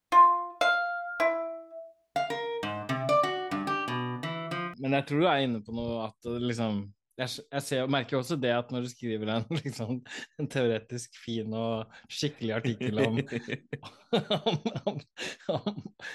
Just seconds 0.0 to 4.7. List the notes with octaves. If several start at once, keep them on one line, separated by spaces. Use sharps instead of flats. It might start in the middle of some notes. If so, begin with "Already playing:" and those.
F4
F5
E4
F5
A#4
G#2
C3
D5
F#4
G2
G4
B2
E3
F3